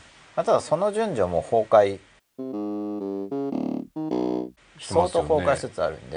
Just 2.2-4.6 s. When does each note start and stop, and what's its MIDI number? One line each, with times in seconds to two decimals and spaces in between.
2.38 2.48 48
2.53 2.99 44
3.00 3.24 43
3.31 3.48 49
3.51 3.78 26
3.96 4.08 51
4.10 4.42 35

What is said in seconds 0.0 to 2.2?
まあ、ただその順序も崩壊